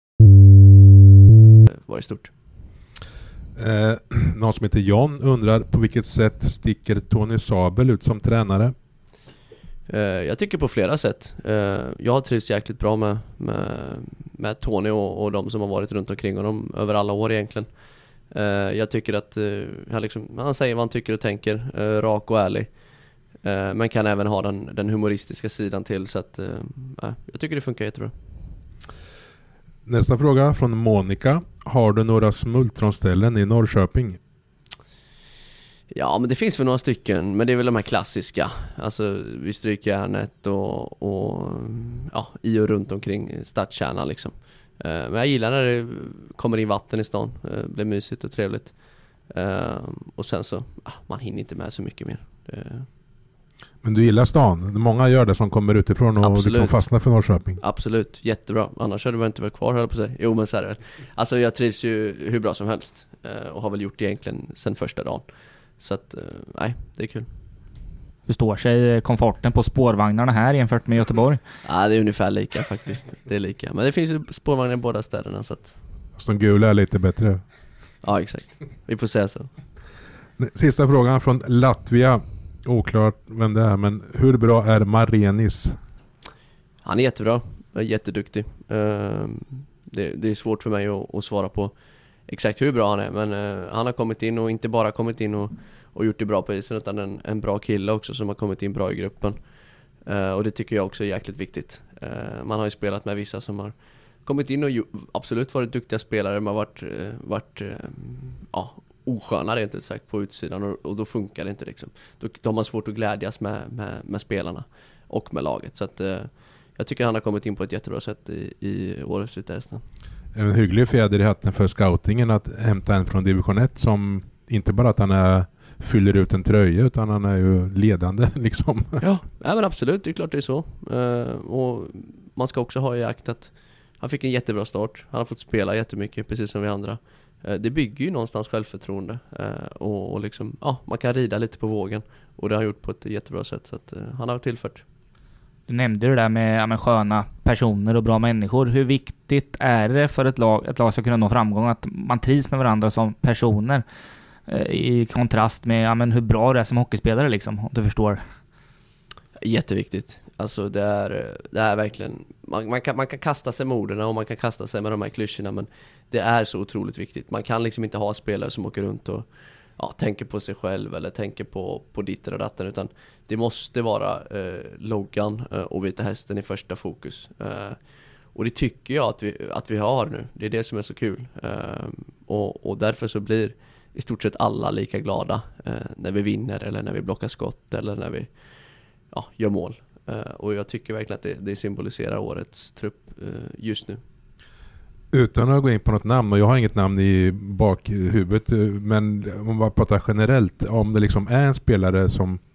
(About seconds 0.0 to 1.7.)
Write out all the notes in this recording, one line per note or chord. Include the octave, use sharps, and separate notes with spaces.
A2
G2
A2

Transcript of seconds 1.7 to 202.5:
varit stort. Eh, någon som heter John undrar på vilket sätt sticker Tony Sabel ut som tränare? Eh, jag tycker på flera sätt. Eh, jag har trivts jäkligt bra med, med, med Tony och, och de som har varit runt omkring honom över alla år egentligen. Eh, jag tycker att eh, han, liksom, han säger vad han tycker och tänker, eh, rak och ärlig. Eh, men kan även ha den, den humoristiska sidan till så att eh, eh jag tycker det funkar jättebra. Nästa fråga från Monica. Har du några smultronställen i Norrköping? Ja men det finns väl några stycken, men det är väl de här klassiska. Alltså vid Strykjärnet och, och ja, i och runt omkring stadskärnan liksom. Eh, men jag gillar när det kommer in vatten i stan, eh, det blir mysigt och trevligt. Eh, och sen så, ah, man hinner inte med så mycket mer. Men du gillar stan? Många gör det som kommer utifrån och Absolut. liksom fastnar för Norrköping. absolut, jättebra. Annars hade jag inte varit kvar höll på säga. Jo men så är det. Alltså jag trivs ju hur bra som helst. eh, och har väl gjort det egentligen sen första dagen. Så att, eh, nej, det är kul. Hur står sig komforten på spårvagnarna här jämfört med Göteborg? Ja, det är ungefär lika faktiskt. Det är lika. Men det finns ju spårvagnar i båda städerna så att, Som gula är lite bättre. ja exakt. Vi får säga så. Sista frågan från Latvia. Oklart vem det är, men hur bra är Marenis? Han är jättebra, är jätteduktig. Ehm, det, det är svårt för mig att, att svara på exakt hur bra han är, men eh, han har kommit in och inte bara kommit in och, och gjort det bra på isen, utan en, en bra kille också som har kommit in bra i gruppen. Eh, och det tycker jag också är jäkligt viktigt. Eh, man har ju spelat med vissa som har kommit in och absolut varit duktiga spelare, men har varit, varit ja, osköna rent ut sagt på utsidan och, och då funkar det inte liksom. Då, då har man svårt att glädjas med, med, med spelarna och med laget. Så att, eh, jag tycker han har kommit in på ett jättebra sätt i, i årets Vita Hästen. En hygglig fjäder i hatten för scoutingen att hämta en från division 1 som inte bara att han är, fyller ut en tröja utan han är ju ledande liksom. Ja, ja men absolut, det är klart det är så. Eh, och man ska också ha i akt att han fick en jättebra start. Han har fått spela jättemycket, precis som vi andra. Eh, det bygger ju någonstans självförtroende. Eh, och, och liksom, ja, man kan rida lite på vågen. Och det har han gjort på ett jättebra sätt. Så att, eh, han har tillfört. Du nämnde det där med, ja, med sköna personer och bra människor. Hur viktigt är det för ett lag, ett lag ska kunna nå framgång att man trivs med varandra som personer? I kontrast med ja, men hur bra du är som hockeyspelare liksom, om du förstår. Jätteviktigt. Alltså det är, det är verkligen, man, man, kan, man kan kasta sig med orden och man kan kasta sig med de här klyschorna men det är så otroligt viktigt. Man kan liksom inte ha spelare som åker runt och ja, tänker på sig själv eller tänker på, på ditten och datten utan det måste vara eh, loggan eh, och Vita Hästen i första fokus. Eh, och det tycker jag att vi, att vi har nu. Det är det som är så kul. Eh, och, och därför så blir i stort sett alla lika glada eh, när vi vinner eller när vi blockar skott eller när vi ja, gör mål. Eh, och jag tycker verkligen att det, det symboliserar årets trupp eh, just nu. Utan att gå in på något namn, och jag har inget namn i bakhuvudet, eh, men om man bara pratar generellt, om det liksom är en spelare som